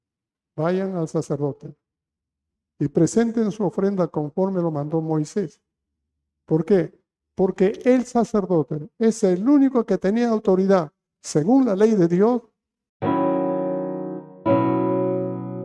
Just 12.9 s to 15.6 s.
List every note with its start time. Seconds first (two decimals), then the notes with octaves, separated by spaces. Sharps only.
13.02 D#3 F#3 C#4 E4
14.46 B2 F#3 C#4 E4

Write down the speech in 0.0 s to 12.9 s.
vayan al sacerdote y presenten su ofrenda conforme lo mandó Moisés. ¿Por qué? Porque el sacerdote es el único que tenía autoridad, según la ley de Dios,